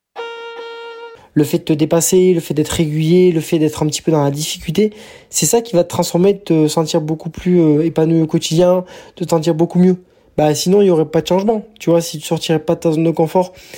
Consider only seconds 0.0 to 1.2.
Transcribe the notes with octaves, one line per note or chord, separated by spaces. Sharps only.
A#4
A#4